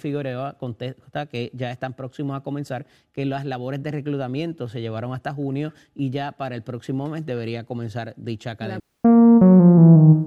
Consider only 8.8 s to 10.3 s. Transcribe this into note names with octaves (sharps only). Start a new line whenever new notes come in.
A#3
F#3
F3
E3
D#3